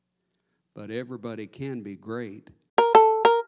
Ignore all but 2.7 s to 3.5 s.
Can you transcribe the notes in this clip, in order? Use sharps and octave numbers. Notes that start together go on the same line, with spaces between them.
A#4
A4
A#4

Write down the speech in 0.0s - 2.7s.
but everybody can be great